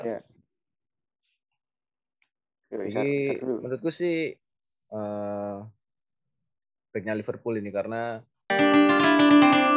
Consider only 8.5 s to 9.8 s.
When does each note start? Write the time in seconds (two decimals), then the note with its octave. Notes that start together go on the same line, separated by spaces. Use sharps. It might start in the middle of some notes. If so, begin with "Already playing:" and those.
Already playing: G3 A#3
8.59 D4
8.73 D4
8.89 F4
8.99 E4 F4
9.19 D4
9.30 D4
9.42 C4
9.52 D4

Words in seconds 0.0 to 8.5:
Ya. Isar, Jadi menurutku sih eh backnya Liverpool ini karena